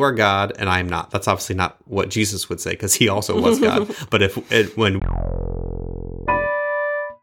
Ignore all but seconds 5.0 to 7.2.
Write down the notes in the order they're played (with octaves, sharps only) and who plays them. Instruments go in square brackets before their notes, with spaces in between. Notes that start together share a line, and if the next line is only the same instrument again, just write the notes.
[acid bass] F1
[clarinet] D5 [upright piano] B5 D#7